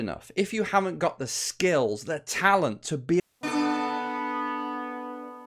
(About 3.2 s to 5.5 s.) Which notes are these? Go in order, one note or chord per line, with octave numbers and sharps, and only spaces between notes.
B3 D4 A4